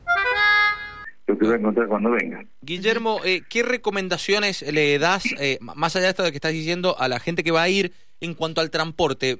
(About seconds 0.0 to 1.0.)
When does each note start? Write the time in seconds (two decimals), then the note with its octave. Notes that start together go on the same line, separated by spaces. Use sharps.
0.08 F5
0.16 G4
0.24 B4
0.33 G#4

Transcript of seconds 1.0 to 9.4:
lo que va a encontrar cuando venga. Guillermo, eh, ¿qué recomendaciones le das, eh, más allá de esto de que estás diciendo, a la gente que va a ir en cuanto al transporte?